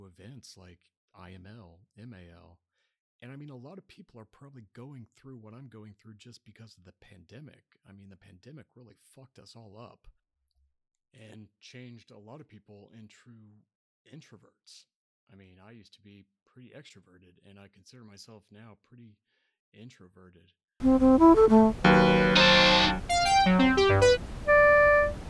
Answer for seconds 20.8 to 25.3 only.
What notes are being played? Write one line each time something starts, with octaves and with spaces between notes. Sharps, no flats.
C4
C4
E4
A4
A3
D#2 F#3 B4
D#4 C5 A5
F5
G5
F#3
C4
G4
G2
B4
D5